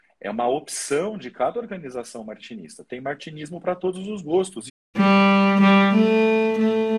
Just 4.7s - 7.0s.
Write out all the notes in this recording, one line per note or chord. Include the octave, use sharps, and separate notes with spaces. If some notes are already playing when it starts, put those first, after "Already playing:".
G3
G3
A3
A3